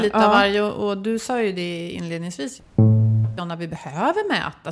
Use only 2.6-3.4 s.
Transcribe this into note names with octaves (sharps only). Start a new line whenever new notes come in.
A2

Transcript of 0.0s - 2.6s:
lite ja. av varje, och, och, du sa ju det inledningsvis